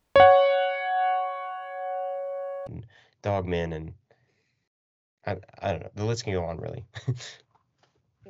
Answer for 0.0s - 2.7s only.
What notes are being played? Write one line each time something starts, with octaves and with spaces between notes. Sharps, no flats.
C#5 F#5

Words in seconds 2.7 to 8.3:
and dogmen and I, I don't know. The list can go on really. I